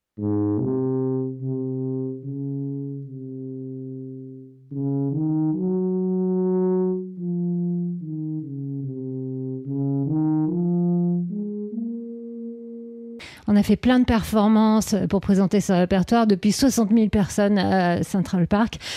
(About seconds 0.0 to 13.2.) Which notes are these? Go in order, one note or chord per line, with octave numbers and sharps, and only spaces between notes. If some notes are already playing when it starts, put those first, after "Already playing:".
G#2
C3
C3
C#3
C3
C#3
D#3
F#3
F3
D#3
C#3
C3
C#3
D#3
F3
G#3
A#3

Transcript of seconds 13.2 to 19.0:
On a fait plein de performances pour présenter ce répertoire, depuis 60 000 personnes à Central Park